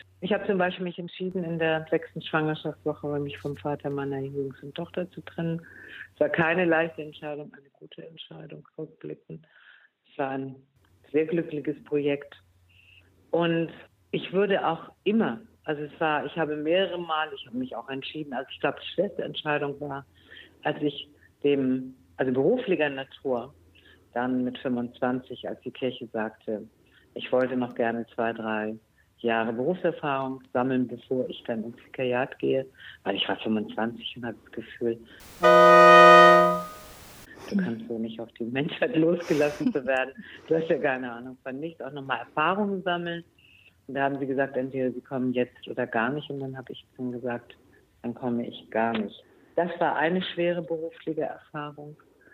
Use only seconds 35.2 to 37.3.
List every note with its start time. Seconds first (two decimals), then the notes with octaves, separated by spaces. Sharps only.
35.43 F3 B4 D#5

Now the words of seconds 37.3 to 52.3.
du kannst so nicht auf die Menschheit losgelassen zu werden. Du hast ja keine Ahnung von nichts, auch nochmal Erfahrungen sammeln. Und da haben sie gesagt, entweder sie kommen jetzt oder gar nicht. Und dann habe ich dann gesagt, dann komme ich gar nicht. Das war eine schwere berufliche Erfahrung.